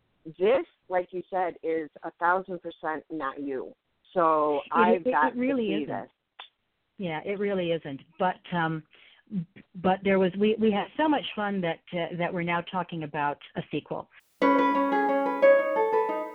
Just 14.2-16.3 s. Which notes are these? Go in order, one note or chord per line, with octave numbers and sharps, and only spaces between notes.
C#4 B4
B4
C#4
G#4
C#4
B4
D#4 C#5
D#4
A4
A4 B4
D#4